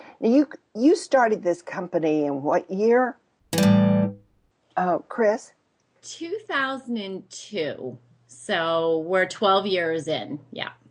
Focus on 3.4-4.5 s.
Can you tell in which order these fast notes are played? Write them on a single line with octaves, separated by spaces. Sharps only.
E3 G3 A2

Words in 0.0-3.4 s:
Now you you started this company in what year,